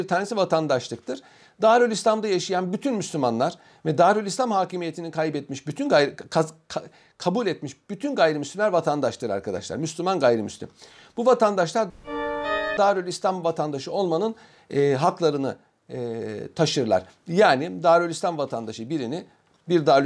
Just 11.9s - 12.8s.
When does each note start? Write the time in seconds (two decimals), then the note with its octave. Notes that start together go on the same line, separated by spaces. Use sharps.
12.05 D4 A#4 D5
12.42 G#4 D#5 A6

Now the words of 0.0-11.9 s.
bir tanesi vatandaşlıktır. Darül İslam'da yaşayan bütün Müslümanlar ve Darül İslam hakimiyetini kaybetmiş, bütün gayri, ka, ka, kabul etmiş bütün gayrimüslimler vatandaştır arkadaşlar. Müslüman gayrimüslim. Bu vatandaşlar